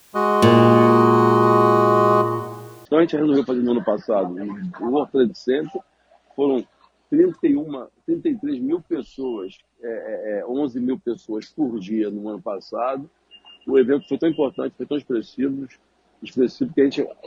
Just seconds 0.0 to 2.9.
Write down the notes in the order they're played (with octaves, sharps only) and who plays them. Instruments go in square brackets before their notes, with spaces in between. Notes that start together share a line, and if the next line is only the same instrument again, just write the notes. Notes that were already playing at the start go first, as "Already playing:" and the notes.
[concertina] G#3 F#4 D#5
[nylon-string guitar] A#2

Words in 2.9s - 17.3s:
Então a gente resolveu fazer no ano passado no World Trade Center, foram 31, 33 mil pessoas, é, é, 11 é, mil pessoas por dia no ano passado. O evento foi tão importante, foi tão expressivo, expressivo que a gente,